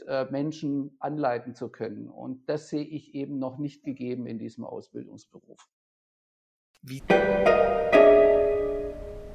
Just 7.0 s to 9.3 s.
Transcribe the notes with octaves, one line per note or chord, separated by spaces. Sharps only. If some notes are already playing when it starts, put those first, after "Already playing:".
G3 B4 G5
A#4 D#5 F5
D4 G#4 C#5 D#5 E5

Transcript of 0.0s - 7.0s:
äh, Menschen anleiten zu können. Und das sehe ich eben noch nicht gegeben in diesem Ausbildungsberuf. Wie